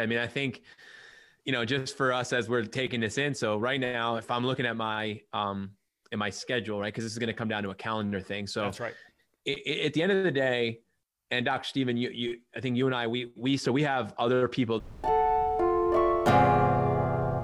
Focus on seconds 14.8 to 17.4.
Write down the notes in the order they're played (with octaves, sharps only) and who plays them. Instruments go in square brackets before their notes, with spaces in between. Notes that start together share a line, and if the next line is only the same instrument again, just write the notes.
[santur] A4 F#5 A5
F4
D5 E5 C#6
[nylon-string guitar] E2 G#2 C3 [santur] G#4 D5 F5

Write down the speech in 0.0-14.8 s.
I mean, I think, you know, just for us as we're taking this in. So right now, if I'm looking at my um in my schedule, right, because this is going to come down to a calendar thing. So that's right. It, it, at the end of the day, and Dr. Stephen, you you I think you and I we we so we have other people